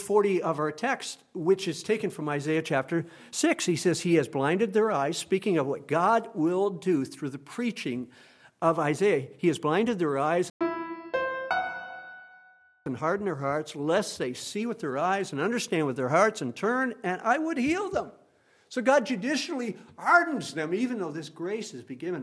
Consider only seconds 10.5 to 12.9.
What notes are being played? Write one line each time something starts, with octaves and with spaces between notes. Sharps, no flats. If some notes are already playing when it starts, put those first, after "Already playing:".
E4
C5
F#5